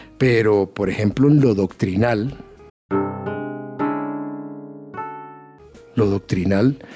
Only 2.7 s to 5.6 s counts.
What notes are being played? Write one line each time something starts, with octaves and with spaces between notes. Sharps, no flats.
G2 C3 A4
G#3
D3 G#3 C#4 E4
F#4 A4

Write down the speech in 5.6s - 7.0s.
lo doctrinal